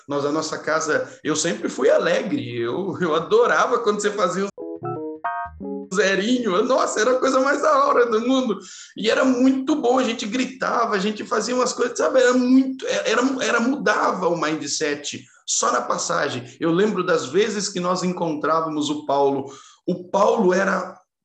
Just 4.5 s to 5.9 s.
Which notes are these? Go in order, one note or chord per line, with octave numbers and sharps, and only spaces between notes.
E4 G#4 B4
B2 D#3 F4 G#4 F#5 E6
D#4 A#4
F5 A#5 C#6 D#6 F#6 G6
D#2
G3 C#4 G#4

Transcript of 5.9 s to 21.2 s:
zerinho, nossa, era a coisa mais da hora do mundo, e era muito bom, a gente gritava, a gente fazia umas coisas, sabe, era muito, era, era mudava o mindset, só na passagem. Eu lembro das vezes que nós encontrávamos o Paulo. O Paulo era